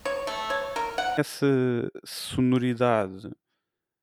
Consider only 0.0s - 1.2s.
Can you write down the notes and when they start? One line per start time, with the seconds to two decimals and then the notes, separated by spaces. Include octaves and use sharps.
0.05 C#5
0.27 A3
0.50 C#5
0.76 A#4
0.98 F#5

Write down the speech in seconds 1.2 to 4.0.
essa sonoridade